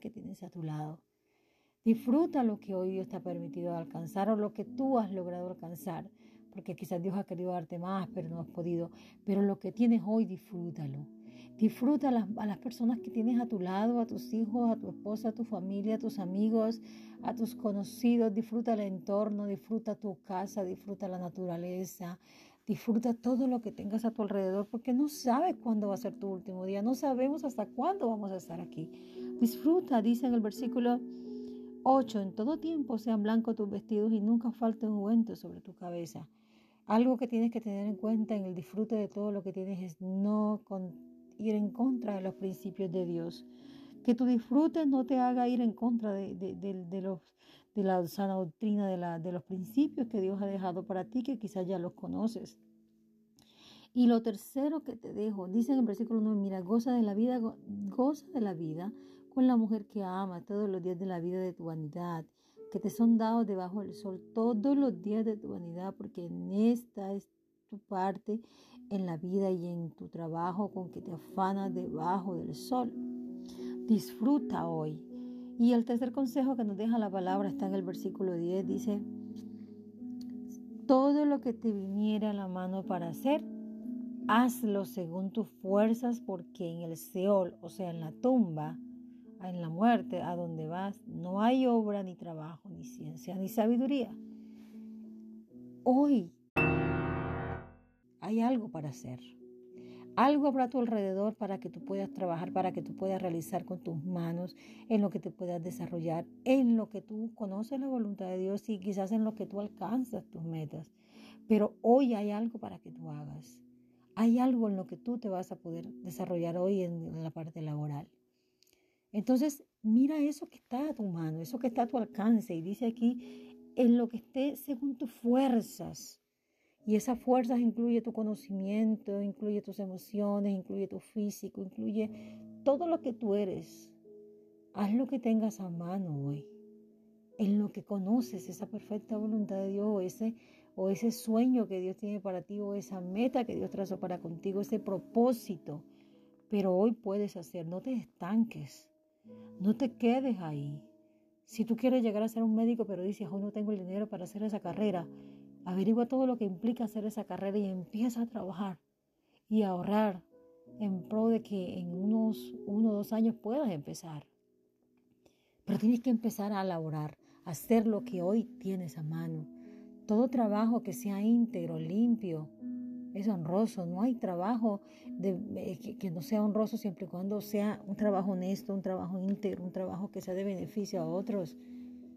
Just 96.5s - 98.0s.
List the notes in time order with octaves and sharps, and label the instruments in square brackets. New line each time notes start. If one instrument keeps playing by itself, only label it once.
[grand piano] E1 F2 D#3 E7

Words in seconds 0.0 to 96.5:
que tienes a tu lado. Disfruta lo que hoy Dios te ha permitido alcanzar o lo que tú has logrado alcanzar, porque quizás Dios ha querido darte más, pero no has podido. Pero lo que tienes hoy, disfrútalo. Disfruta a las, personas que tienes a tu lado, a tus hijos, a tu esposa, a tu familia, a tus amigos, a tus conocidos. Disfruta el entorno, disfruta tu casa, disfruta la naturaleza, Disfruta todo lo que tengas a tu alrededor porque no sabes cuándo va a ser tu último día, no sabemos hasta cuándo vamos a estar aquí. Disfruta, dice en el versículo 8, en todo tiempo sean blancos tus vestidos y nunca falte un ungüento sobre tu cabeza. Algo que tienes que tener en cuenta en el disfrute de todo lo que tienes es no ir en contra de los principios de Dios. Que tu disfrute no te haga ir en contra de, los, de la sana doctrina, de, la, de los principios que Dios ha dejado para ti, que quizás ya los conoces. Y lo tercero que te dejo, dice en el versículo 9, mira, goza de la vida, goza de la vida con la mujer que ama todos los días de la vida de tu vanidad, que te son dados debajo del sol todos los días de tu vanidad, porque en esta es tu parte en la vida y en tu trabajo con que te afanas debajo del sol. Disfruta hoy. Y el tercer consejo que nos deja la palabra está en el versículo 10. Dice, todo lo que te viniera a la mano para hacer, hazlo según tus fuerzas, porque en el Seol, o sea, en la tumba, en la muerte, a donde vas, no hay obra, ni trabajo, ni ciencia, ni sabiduría. Hoy